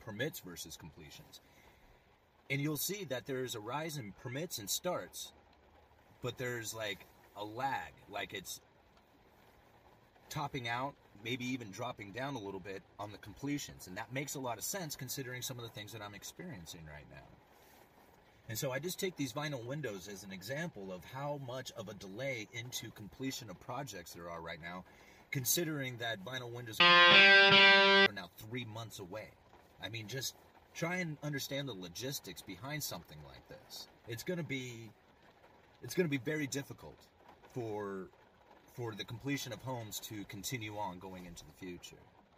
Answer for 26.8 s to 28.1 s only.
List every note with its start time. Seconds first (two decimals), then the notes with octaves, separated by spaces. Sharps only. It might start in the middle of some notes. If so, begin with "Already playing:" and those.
Already playing: F3
27.11 G3
27.52 G3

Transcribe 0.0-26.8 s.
permits versus completions. And you'll see that there's a rise in permits and starts, but there's like a lag, like it's topping out, maybe even dropping down a little bit on the completions. And that makes a lot of sense considering some of the things that I'm experiencing right now. And so I just take these vinyl windows as an example of how much of a delay into completion of projects there are right now, considering that vinyl windows